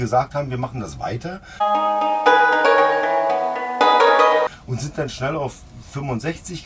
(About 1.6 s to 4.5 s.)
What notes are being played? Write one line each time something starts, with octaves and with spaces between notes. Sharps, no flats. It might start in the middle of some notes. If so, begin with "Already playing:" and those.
Already playing: G#3 G#4
D#4
D#4
D#3 G#4 B4
D#4
A#4 C#5
D#3
E3
B3
B3
D#4 G#4 B4
A#4 C#5
D#4
B4 D#5
D#3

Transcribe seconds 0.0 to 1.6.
gesagt haben, wir machen das weiter